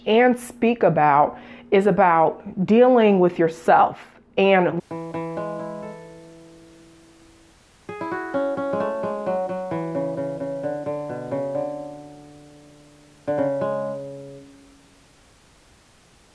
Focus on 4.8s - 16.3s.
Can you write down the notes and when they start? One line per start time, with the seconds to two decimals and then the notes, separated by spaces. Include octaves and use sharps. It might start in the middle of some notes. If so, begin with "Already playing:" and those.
4.91 E3
5.14 E3
5.37 G#3
5.59 E4
5.82 A4
7.89 G#4
8.01 E4
8.11 F#4
8.34 C#4
8.57 C#4
8.73 G#3
8.80 A3
9.03 G#3
9.26 F#3
9.49 F#3
9.71 E3
9.95 C#3
10.17 C#3
10.40 C#3
10.63 D3
10.86 D3
11.09 B2
11.31 C#3
11.55 D3
13.28 D3
13.38 C#3
13.61 G#3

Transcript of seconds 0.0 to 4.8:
and speak about is about dealing with yourself and